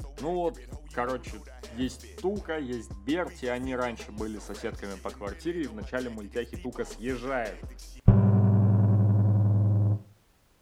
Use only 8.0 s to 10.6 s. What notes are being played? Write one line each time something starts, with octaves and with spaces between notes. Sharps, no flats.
G#2 B2 F#3 G3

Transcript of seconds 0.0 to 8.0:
Ну вот, короче, есть Тука, есть Берти, они раньше были соседками по квартире, и в начале мультяхи Тука съезжает